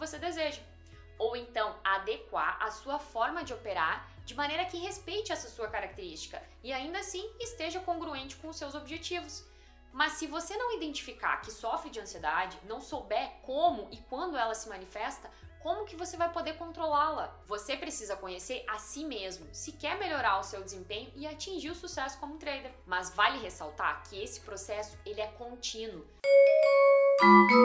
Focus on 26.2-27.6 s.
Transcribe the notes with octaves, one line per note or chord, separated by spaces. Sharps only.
C#5
D#5
C#5 C#6
G#3 F4 B5 D6
A#3 B4 D#6 E6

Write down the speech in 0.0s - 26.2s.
você deseja ou então adequar a sua forma de operar de maneira que respeite essa sua característica e ainda assim esteja congruente com os seus objetivos. Mas se você não identificar que sofre de ansiedade, não souber como e quando ela se manifesta, como que você vai poder controlá-la? Você precisa conhecer a si mesmo, se quer melhorar o seu desempenho e atingir o sucesso como trader. Mas vale ressaltar que esse processo ele é contínuo.